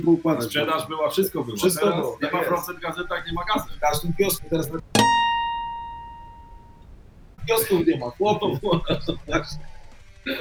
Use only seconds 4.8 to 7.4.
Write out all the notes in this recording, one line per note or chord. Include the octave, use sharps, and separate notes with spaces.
G#5 A#5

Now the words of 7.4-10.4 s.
kiosków nie ma, chłopów.